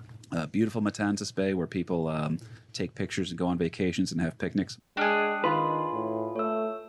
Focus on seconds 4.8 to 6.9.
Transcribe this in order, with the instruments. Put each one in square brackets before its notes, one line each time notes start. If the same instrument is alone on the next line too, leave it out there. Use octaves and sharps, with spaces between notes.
[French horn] G#3 [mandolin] D4 G#4 [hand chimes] G5 F6 F#6
[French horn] D#3 [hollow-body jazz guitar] F4 B4 [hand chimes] C6
[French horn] A2
[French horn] A3 [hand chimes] C#5 E6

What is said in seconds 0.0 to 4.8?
Uh, beautiful Matanzas Bay, where people um, take pictures and go on vacations and have picnics.